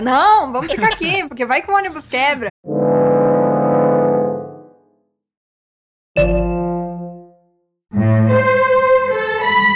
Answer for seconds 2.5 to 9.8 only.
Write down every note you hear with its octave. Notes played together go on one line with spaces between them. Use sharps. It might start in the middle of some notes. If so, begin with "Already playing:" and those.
G#2 D3 E3 F3 B3
G#1 F3 D5 E7
A2
C5
C5
A4
B5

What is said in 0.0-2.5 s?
Não, vamos ficar aqui, porque vai que o ônibus quebra.